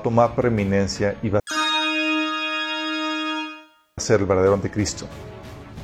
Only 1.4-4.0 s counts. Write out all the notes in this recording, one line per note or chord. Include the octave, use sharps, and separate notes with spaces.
D#4 D#6 F6 G#6